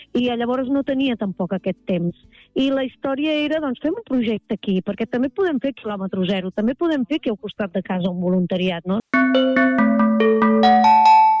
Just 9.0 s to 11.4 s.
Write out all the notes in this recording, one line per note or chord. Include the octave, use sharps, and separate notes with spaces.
C4
C5
C4
A3
A3
A4
A3
F#5
A5
A5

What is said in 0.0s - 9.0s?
I llavors no tenia tampoc aquest temps. I la història era, doncs, fem un projecte aquí, perquè també podem fer quilòmetre zero, també podem fer aquí al costat de casa un voluntariat, no?